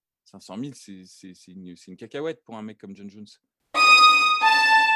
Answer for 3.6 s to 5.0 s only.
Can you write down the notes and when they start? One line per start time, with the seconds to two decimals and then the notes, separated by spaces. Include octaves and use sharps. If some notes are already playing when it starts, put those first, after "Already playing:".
3.76 D#6
4.44 A5